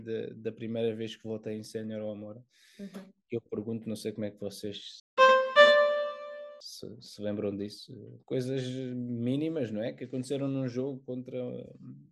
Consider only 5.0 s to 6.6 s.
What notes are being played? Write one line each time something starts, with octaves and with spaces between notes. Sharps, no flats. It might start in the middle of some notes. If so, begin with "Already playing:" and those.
C5
D5